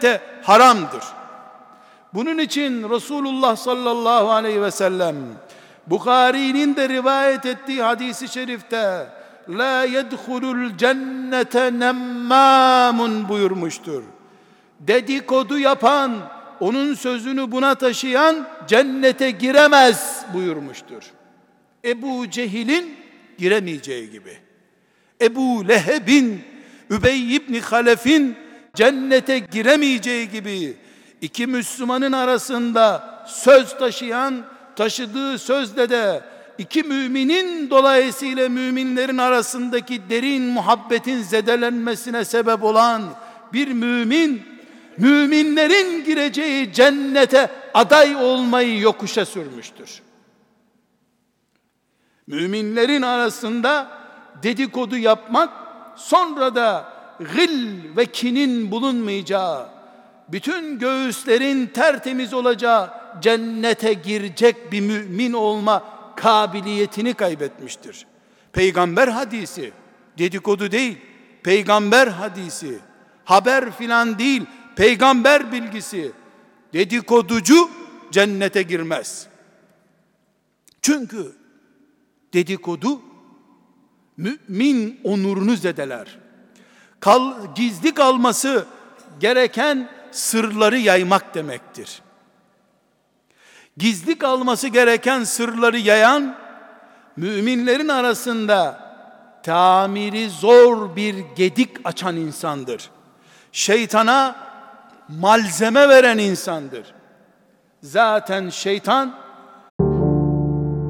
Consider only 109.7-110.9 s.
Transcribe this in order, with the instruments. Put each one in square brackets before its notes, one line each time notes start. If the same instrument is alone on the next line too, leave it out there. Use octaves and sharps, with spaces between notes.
[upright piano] D2 G4
D3 F3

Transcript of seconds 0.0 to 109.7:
de haramdır. Bunun için Resulullah sallallahu aleyhi ve sellem Bukhari'nin de rivayet ettiği hadisi şerifte la yedhulul cennete nemmamun buyurmuştur. Dedikodu yapan, onun sözünü buna taşıyan cennete giremez buyurmuştur. Ebu Cehil'in giremeyeceği gibi. Ebu Leheb'in, Übey ibn Halef'in cennete giremeyeceği gibi iki Müslümanın arasında söz taşıyan taşıdığı sözde de iki müminin dolayısıyla müminlerin arasındaki derin muhabbetin zedelenmesine sebep olan bir mümin müminlerin gireceği cennete aday olmayı yokuşa sürmüştür. Müminlerin arasında dedikodu yapmak sonra da gıl ve kinin bulunmayacağı bütün göğüslerin tertemiz olacağı cennete girecek bir mümin olma kabiliyetini kaybetmiştir. Peygamber hadisi, dedikodu değil, peygamber hadisi, haber filan değil, peygamber bilgisi, dedikoducu cennete girmez. Çünkü dedikodu mümin onurunu zedeler. Kal, gizli kalması gereken sırları yaymak demektir. Gizli kalması gereken sırları yayan müminlerin arasında tamiri zor bir gedik açan insandır. Şeytana malzeme veren insandır. Zaten şeytan